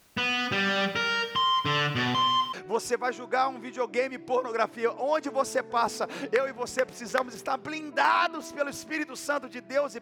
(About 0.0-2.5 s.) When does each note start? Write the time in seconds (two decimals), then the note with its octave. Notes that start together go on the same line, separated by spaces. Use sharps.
0.17 B3
0.52 G3
0.96 A#4
1.36 C6
1.65 D3
1.95 B2
2.15 C6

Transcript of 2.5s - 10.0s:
Você vai jogar um videogame, pornografia. Onde você passa, eu e você precisamos estar blindados pelo Espírito Santo de Deus e